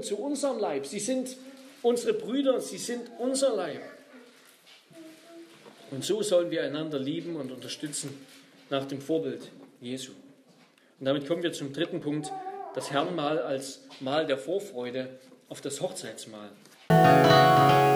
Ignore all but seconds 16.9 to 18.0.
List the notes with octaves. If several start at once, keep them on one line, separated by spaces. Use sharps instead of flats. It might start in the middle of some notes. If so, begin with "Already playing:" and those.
Already playing: E3 A3 F#4
C#3
E4
C#3 F#4
C#3
C#4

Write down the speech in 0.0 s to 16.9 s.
zu unserem Leib. Sie sind unsere Brüder, sie sind unser Leib. Und so sollen wir einander lieben und unterstützen nach dem Vorbild Jesu. Und damit kommen wir zum dritten Punkt, das Herrnmahl als Mahl der Vorfreude auf das Hochzeitsmahl